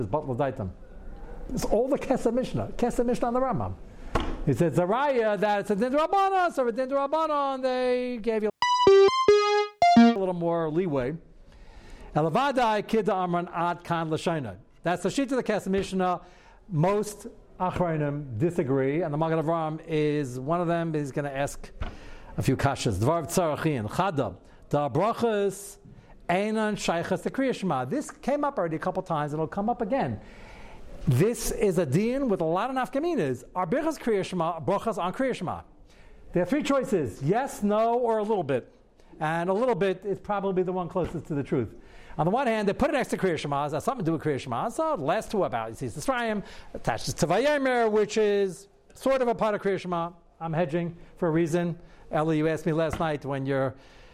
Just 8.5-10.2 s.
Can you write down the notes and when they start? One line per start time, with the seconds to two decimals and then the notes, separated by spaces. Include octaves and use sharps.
8.62 B5
8.87 G4
9.08 C6
9.28 G#4
9.82 F5
9.96 A#3